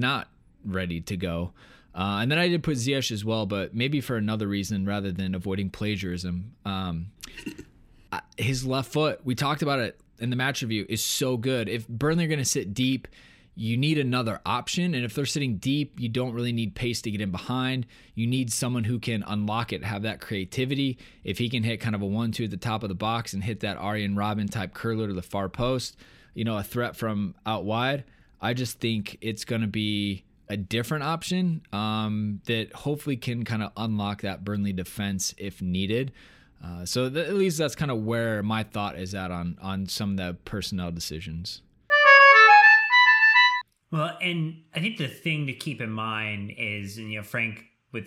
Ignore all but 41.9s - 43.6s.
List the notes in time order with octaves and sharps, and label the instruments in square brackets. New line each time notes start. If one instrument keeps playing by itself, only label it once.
[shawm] D5
C#5
C#5
A4
G#5
A5
B5
A5
A5
B5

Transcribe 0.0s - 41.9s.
not ready to go. Uh, and then I did put Ziyech as well, but maybe for another reason rather than avoiding plagiarism. Um, his left foot, we talked about it in the match review, is so good. If Burnley are going to sit deep, you need another option. And if they're sitting deep, you don't really need pace to get in behind. You need someone who can unlock it, have that creativity. If he can hit kind of a one two at the top of the box and hit that Arjen Robben type curler to the far post, you know, a threat from out wide, I just think it's going to be a different option um, that hopefully can kind of unlock that Burnley defense if needed. Uh, so th- at least that's kind of where my thought is at on on some of the personnel decisions.